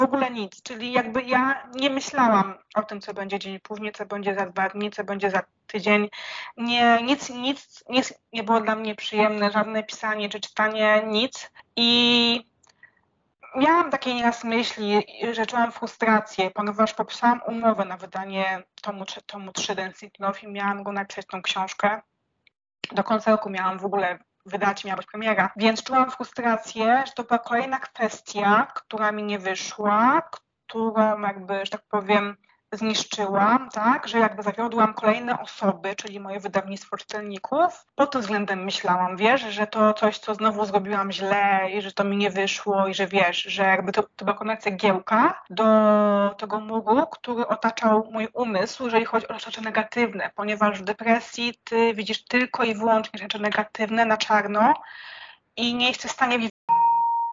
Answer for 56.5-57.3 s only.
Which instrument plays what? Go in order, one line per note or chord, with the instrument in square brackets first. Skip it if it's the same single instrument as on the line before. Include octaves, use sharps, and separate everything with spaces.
[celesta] A#5